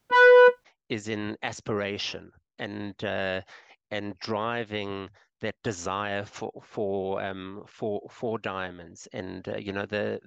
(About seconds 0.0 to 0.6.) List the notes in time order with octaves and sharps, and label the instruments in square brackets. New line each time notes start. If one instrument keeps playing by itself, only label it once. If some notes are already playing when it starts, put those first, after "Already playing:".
[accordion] B4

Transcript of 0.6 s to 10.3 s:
is in aspiration and uh, and driving that desire for for um for for diamonds and uh, you know the